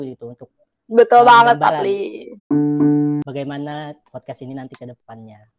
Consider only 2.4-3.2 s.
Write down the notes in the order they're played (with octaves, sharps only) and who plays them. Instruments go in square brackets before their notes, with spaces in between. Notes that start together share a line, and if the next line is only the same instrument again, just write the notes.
[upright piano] D3
D3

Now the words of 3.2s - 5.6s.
bagaimana podcast ini nanti ke depannya.